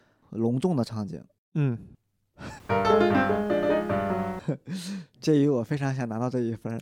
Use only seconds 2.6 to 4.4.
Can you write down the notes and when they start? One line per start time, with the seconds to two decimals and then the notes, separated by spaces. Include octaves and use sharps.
2.69 G2 A#4
2.85 A4
2.90 G#3
3.00 F4
3.10 G2 C4
3.29 G#3
3.50 F3 D4
3.63 D4
3.69 G#3 D#4
3.89 G2 D4
4.10 F#3